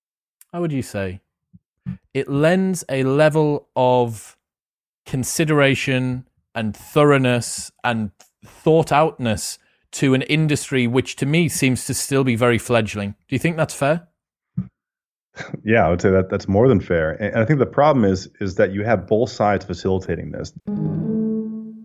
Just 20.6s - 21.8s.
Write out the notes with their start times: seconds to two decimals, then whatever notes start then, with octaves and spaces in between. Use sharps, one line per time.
20.67 G#3
20.76 D#3
20.85 G2
20.94 E3
21.03 A3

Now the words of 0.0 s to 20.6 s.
how would you say? It lends a level of consideration and thoroughness and thought outness to an industry which to me seems to still be very fledgling. Do you think that's fair? Yeah, I would say that that's more than fair. And I think the problem is is that you have both sides facilitating this.